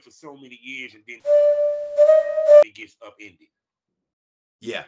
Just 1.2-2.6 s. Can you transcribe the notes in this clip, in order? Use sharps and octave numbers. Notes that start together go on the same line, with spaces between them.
D5
D5
D#5
D5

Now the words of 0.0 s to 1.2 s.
for so many years and then